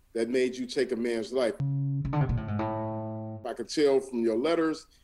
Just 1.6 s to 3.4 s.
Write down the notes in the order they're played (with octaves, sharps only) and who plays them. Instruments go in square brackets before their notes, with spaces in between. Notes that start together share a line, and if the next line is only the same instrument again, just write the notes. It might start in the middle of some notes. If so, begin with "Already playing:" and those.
Already playing: [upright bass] C#3
C#3
D3
C3
A#2
A2
G#2
A2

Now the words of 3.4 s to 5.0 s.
I could tell from your letters